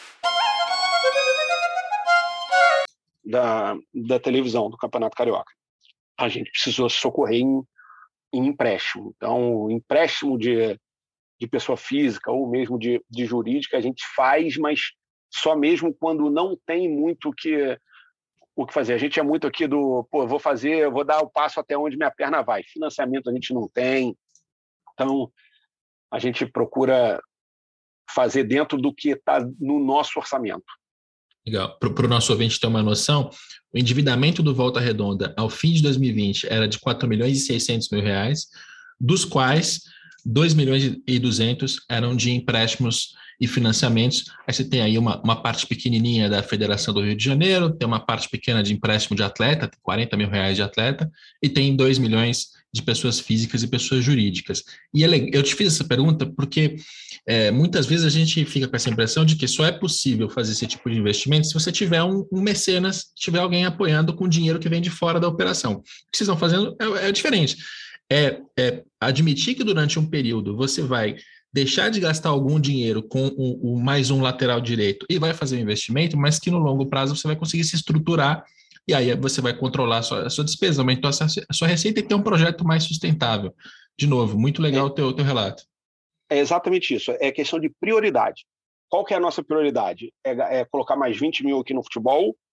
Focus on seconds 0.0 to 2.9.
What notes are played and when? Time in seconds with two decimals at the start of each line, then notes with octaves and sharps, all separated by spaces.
0.23 F5 C6
0.35 F5
0.41 A#5
0.46 G#5
0.58 F5
0.69 F#5 C#6
0.81 F#5
0.92 F5
1.03 C5
1.14 C#5 D#6
1.26 C5
1.37 D#5
1.49 F5
1.61 F5
1.75 F#5
1.91 G#5
2.06 F5 C6
2.51 C#5 F#5
2.61 F5
2.70 D#5